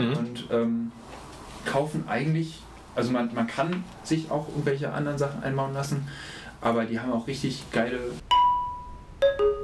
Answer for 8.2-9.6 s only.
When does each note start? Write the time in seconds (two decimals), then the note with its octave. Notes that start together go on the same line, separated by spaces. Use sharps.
8.31 B5
9.22 C#5
9.39 G#4